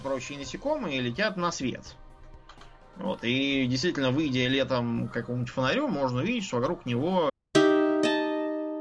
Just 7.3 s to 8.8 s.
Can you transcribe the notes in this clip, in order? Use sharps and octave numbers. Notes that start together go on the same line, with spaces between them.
D#4 G4 E5
D#5 A5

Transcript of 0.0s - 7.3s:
прочие насекомые летят на свет. Вот, и действительно, выйдя летом к какому-нибудь фонарю, можно увидеть, что вокруг него